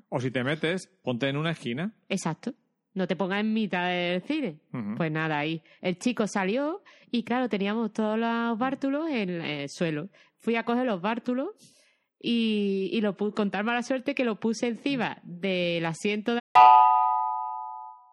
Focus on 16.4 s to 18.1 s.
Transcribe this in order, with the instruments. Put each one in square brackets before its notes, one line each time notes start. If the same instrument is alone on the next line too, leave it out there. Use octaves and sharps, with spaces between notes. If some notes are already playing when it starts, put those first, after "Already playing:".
[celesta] F#5 A5 B5 D#6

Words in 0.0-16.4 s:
O si te metes, ponte en una esquina. Exacto. No te pongas en mitad del cine. Pues nada, ahí. El chico salió y claro, teníamos todos los bártulos en el suelo. Fui a coger los bártulos y, y lo pu- con tal mala suerte que lo puse encima del asiento de